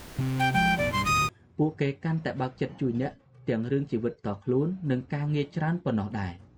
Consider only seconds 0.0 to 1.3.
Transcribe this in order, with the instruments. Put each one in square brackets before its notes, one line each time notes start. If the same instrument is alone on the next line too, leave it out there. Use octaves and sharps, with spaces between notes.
[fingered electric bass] C3 C4
[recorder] G5
[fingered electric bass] B1 F3 G#3 [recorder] G5
[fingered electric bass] F1 A#1 B2 [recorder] D5
[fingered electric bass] B1 G2 [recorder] C6
[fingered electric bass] D#1 G#1 D2 [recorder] D#6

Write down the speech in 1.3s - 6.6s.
ពួកគេកាន់តែបើកចិត្តជួយអ្នកទាំងរឿងជីវិតតខ្លួននិងការងារច្រើនប៉ុណ្ណោះដែរ